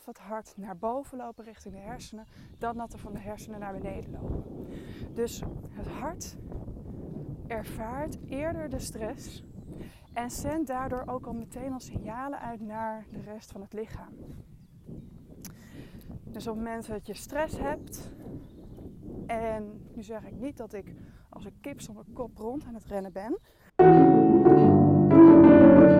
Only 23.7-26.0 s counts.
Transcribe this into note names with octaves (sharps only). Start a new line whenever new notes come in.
E3 F#4
C#3
A3
C#2
D3 F#4
G2
G1
G1
C#3 E4
F#2 D4
F#1 D4
F#1 C#4
D3 D4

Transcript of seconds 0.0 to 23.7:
het hart naar boven lopen richting de hersenen, dan dat er van de hersenen naar beneden lopen. Dus het hart ervaart eerder de stress en zendt daardoor ook al meteen al signalen uit naar de rest van het lichaam. Dus op het moment dat je stress hebt, en nu zeg ik niet dat ik als een kip zonder kop rond aan het rennen ben,